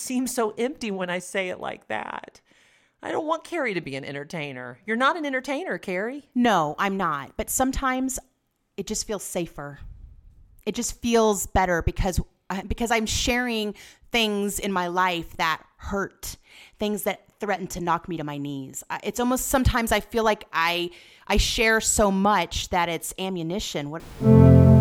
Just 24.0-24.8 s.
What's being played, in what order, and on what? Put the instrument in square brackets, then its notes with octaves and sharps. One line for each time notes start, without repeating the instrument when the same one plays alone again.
[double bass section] F2 C3 A3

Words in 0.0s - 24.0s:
seems so empty when I say it like that. I don't want Carey to be an entertainer. You're not an entertainer, Carey. No, I'm not. But sometimes it just feels safer. It just feels better because uh, because I'm sharing things in my life that hurt, things that threaten to knock me to my knees. It's almost sometimes I feel like I I share so much that it's ammunition. What